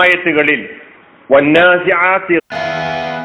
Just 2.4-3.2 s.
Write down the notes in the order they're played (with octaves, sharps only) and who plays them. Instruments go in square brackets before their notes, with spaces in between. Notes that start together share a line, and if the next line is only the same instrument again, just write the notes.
[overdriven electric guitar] B3 G#4 [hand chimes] E5 F5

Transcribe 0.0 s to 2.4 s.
ആയത്തുകളിൽ വന്നാസിആത്തി